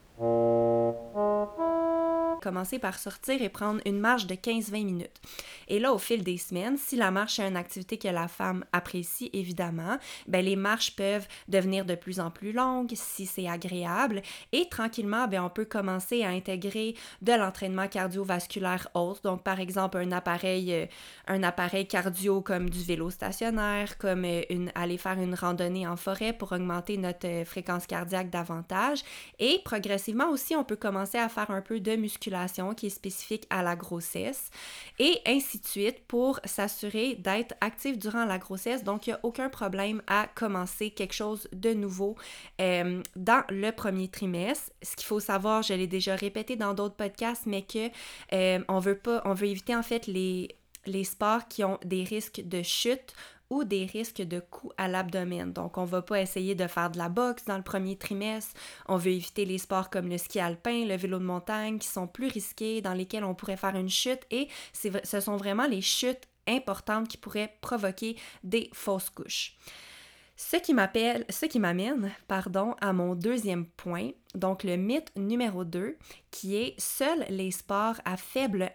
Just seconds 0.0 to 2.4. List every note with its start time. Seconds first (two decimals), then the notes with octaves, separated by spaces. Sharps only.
0.19 A#2
1.14 G#3
1.58 E4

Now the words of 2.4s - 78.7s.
commencer par sortir et prendre une marche de 15-20 minutes. Et là, au fil des semaines, si la marche est une activité que la femme apprécie, évidemment, ben les marches peuvent devenir de plus en plus longues si c'est agréable et tranquillement, ben on peut commencer à intégrer de l'entraînement cardiovasculaire autre. Donc, par exemple, un appareil, euh, cardio comme du vélo stationnaire, comme euh, une, aller faire une randonnée en forêt pour augmenter notre euh, fréquence cardiaque davantage. Progressivement aussi, on peut commencer à faire un peu de musculation qui est spécifique à la grossesse et ainsi de suite pour s'assurer d'être actif durant la grossesse. Donc, il n'y a aucun problème à commencer quelque chose de nouveau euh, dans le premier trimestre. Ce qu'il faut savoir, je l'ai déjà répété dans d'autres podcasts, mais que euh, on veut pas, on veut éviter en fait les les sports qui ont des risques de chute ou des risques de coups à l'abdomen. Donc, on va pas essayer de faire de la boxe dans le premier trimestre. On veut éviter les sports comme le ski alpin, le vélo de montagne, qui sont plus risqués, dans lesquels on pourrait faire une chute. Et ce sont vraiment les chutes importantes qui pourraient provoquer des fausses couches. Ce qui m'appelle, ce qui m'amène, à mon deuxième point, donc le mythe numéro 2, qui est seuls les sports à faible